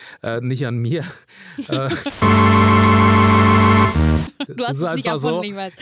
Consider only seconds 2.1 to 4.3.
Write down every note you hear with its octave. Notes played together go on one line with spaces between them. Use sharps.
G2 A3 C6 C#6
D#2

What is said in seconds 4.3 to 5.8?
Du hast es nicht erfunden, ich weiß.